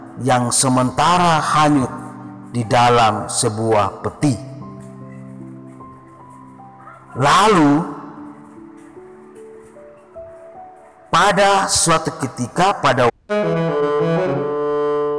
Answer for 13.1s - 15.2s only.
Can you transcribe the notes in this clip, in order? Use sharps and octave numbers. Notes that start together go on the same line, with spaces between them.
G#3
E3
E3
D3
D3
E3
F#3
C#3
D3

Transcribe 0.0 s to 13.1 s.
yang sementara hanyut di dalam sebuah peti. Lalu pada suatu ketika pada